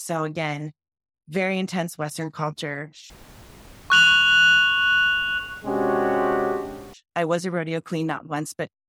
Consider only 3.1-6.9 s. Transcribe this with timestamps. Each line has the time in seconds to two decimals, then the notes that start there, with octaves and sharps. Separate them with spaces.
3.90 C#6 F#6 F7 F#7
5.65 C3 G#3 C#4 D4 F#4 G4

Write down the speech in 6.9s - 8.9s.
I was a rodeo queen, not once, but